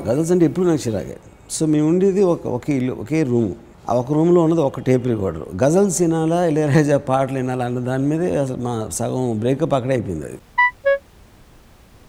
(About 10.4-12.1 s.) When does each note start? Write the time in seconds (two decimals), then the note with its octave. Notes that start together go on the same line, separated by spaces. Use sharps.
10.58 B5
10.86 C#5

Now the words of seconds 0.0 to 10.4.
గజల్స్ అంటే ఎప్పుడు నాకు చిరాకే. సో మేము ఉండేది ఒక ఒకే ఇల్లు ఒకే రూమ్. ఆ ఒక రూమ్లో ఉన్నది ఒక టేప్ రికార్డర్. గజల్స్ వినాలా ఇళయరాజా పాటలు వినాలా అన్న దాని మీదే అసలు మా సగం బ్రేకప్ అక్కడే అయిపోయింది అది.